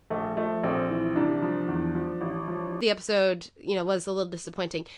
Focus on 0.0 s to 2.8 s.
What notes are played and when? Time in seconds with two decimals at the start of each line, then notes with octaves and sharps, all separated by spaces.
0.10 A#1 A3
0.37 F3 A3
0.64 A#1 C4
0.90 E3
1.16 C2 D4
1.42 F3
1.68 E2
1.95 F3
2.21 A1
2.48 F3